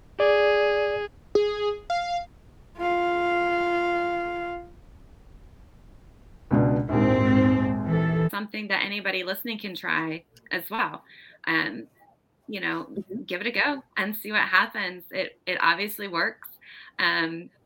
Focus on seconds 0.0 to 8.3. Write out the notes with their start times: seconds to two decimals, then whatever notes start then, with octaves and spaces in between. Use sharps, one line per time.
0.20 G#4 D5
1.35 G#4
1.90 F5
2.77 F4 F5
6.51 C#2 B2 D4
6.89 A#1 D#2 G#2 C4
7.86 E3 A4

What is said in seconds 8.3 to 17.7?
something that anybody listening can try as well. Um you know mm-hmm. give it a go and see what happens. It it obviously works. Um